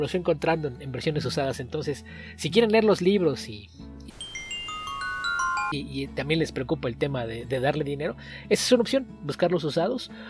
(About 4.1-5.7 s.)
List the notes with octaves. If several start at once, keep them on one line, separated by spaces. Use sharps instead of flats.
G7
C7
F7
D#6
C#6
F#6
F6
C6
G#5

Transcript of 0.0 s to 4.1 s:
los estoy encontrando en, versiones usadas. Entonces, si quieren leer los libros y,